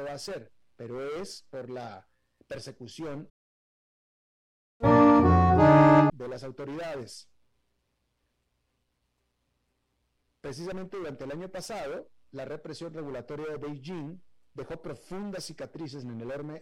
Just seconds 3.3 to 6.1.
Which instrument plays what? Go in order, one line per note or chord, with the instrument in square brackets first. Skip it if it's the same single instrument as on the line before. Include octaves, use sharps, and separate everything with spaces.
[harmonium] A#3 A#4 [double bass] D4
[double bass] F2 [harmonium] F#4
[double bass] D3 [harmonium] D4 D#4 G#4